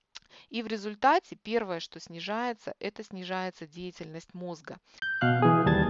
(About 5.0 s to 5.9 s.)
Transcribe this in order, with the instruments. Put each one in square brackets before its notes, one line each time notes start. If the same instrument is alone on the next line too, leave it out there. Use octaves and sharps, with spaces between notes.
[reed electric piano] G6
B2 F5 F#6
E3 G#4
D#2 G3 A5 G#6 A6